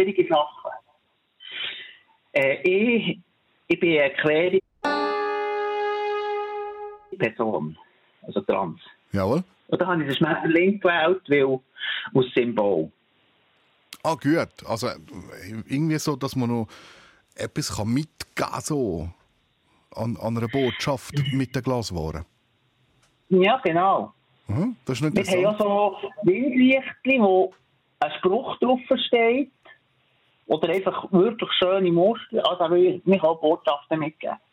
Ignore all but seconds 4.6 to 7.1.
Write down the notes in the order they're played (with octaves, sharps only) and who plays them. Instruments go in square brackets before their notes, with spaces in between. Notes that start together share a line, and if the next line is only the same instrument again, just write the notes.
[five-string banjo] D4 [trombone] G#4